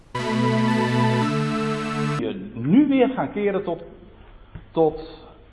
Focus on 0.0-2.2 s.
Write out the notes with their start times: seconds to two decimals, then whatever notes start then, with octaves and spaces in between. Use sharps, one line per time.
0.14 B2 A3 B5
0.68 A5
1.21 D3 A3 E6